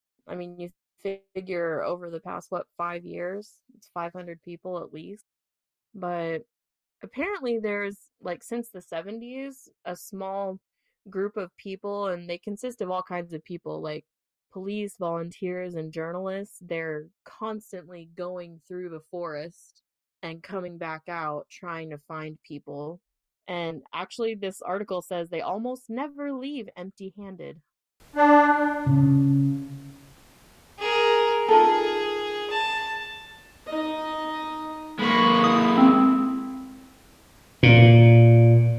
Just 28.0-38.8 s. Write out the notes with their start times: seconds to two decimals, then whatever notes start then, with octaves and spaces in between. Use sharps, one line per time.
28.16 D4
28.86 C#3
30.79 G#4 A#4
31.48 D#4 F4 G#4 A4
32.50 A5
33.67 D#4 D#5
34.99 G#3 A#3 B5 C#6
35.44 E4 D#6
35.78 C4
37.63 A#2